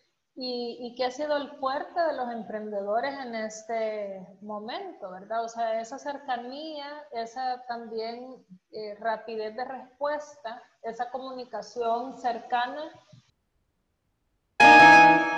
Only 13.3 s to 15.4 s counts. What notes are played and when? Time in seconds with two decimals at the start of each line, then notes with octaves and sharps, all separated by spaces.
14.60 A#3 D4 D#4 G#5
14.79 E3 D#4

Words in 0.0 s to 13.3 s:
y, y, que ha sido el fuerte de los emprendedores en este momento, ¿verdad? O sea, esa cercanía, esa también eh, rapidez de respuesta, esa comunicación cercana